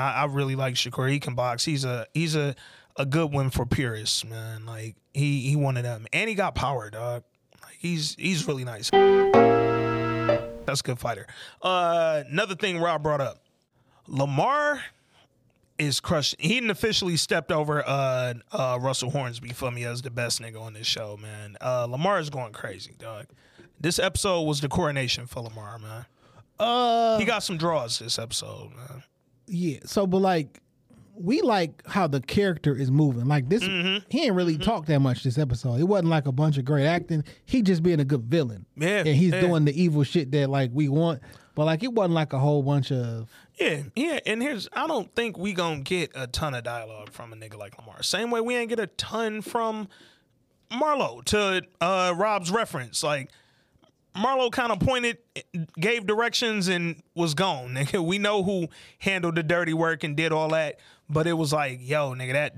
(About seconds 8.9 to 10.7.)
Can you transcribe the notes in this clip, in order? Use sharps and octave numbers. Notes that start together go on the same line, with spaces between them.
G3 B3 G4 G5
A#2 A#3 C#4 E4
D5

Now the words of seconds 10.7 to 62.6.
That's a good fighter. Uh, another thing Rob brought up, Lamar is crushing. He didn't officially stepped over uh uh Russell Hornsby for me as the best nigga on this show, man. Uh, Lamar is going crazy, dog. This episode was the coronation for Lamar, man. uh He got some draws this episode, man. Yeah. So, but like, we like how the character is moving. Like this, Mm-hmm. he ain't really talked that much this episode. It wasn't like a bunch of great acting. He just being a good villain. Yeah, And he's yeah. doing the evil shit that like we want. But like, it wasn't like a whole bunch of. Yeah, yeah, and here's I don't think we gonna get a ton of dialogue from a nigga like Lamar. Same way we ain't get a ton from Marlo to uh Rob's reference. Like Marlo kind of pointed, gave directions, and was gone. Nigga, we know who handled the dirty work and did all that, but it was like, yo, nigga, that